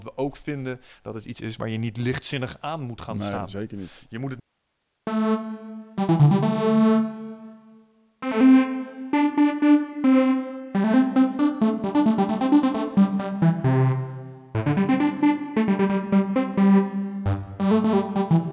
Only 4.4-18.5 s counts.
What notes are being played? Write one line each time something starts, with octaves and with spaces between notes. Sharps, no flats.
A3
G3
E3
D3
G3
A3
C4
A3
C4
D4
D4
D4
C4
G3
A3
C4
C4
D4
A3
G3
D4
A3
G3
A3
C4
D4
C4
A3
G3
G3
E3
C3
A2
D3
G3
C4
D4
D4
A3
G3
G3
G3
G3
C4
G3
G2
G3
A3
A3
G3
G3
E3